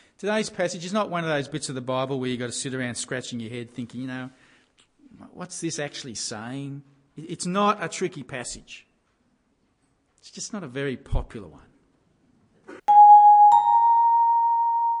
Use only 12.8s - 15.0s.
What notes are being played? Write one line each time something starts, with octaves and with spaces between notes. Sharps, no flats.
G#5
A#5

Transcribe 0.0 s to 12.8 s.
Today's passage is not one of those bits of the Bible where you've got to sit around scratching your head thinking, you know, what's this actually saying? It's not a tricky passage. It's just not a very popular one.